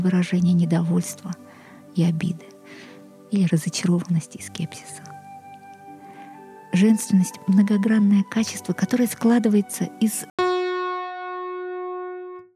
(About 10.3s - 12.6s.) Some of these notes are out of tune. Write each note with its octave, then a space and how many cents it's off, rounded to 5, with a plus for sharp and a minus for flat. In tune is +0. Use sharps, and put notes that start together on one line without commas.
F#4 -35